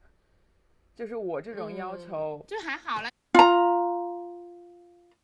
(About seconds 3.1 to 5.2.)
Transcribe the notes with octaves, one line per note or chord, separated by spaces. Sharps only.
F4 A#5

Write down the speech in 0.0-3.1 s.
就是我这种要嗯求，就还好了。